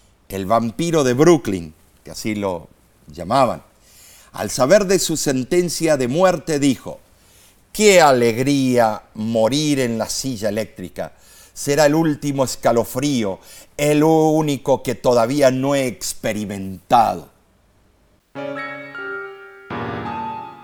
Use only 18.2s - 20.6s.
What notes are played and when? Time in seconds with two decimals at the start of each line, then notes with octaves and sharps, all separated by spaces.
18.35 C#3 C#4 C#5 D5
18.56 E6 G#6 A#6 C#7
18.95 G4 F6
19.70 E2 G2 A#2 C#3
20.05 G#5 A5 D#6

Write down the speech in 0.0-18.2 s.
el vampiro de Brooklyn, que así lo llamaban, al saber de su sentencia de muerte dijo, qué alegría morir en la silla eléctrica. Será el último escalofrío, el único que todavía no he experimentado.